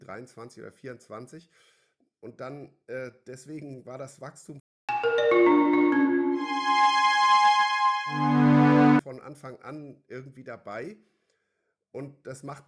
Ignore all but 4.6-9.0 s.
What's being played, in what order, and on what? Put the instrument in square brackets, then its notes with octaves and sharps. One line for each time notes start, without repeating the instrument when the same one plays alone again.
[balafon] G#5
A#4
D5
F4
D4
F4
C#4
[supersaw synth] G#5 C6
D3 B3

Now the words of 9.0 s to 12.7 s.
von Anfang an irgendwie dabei. Und das macht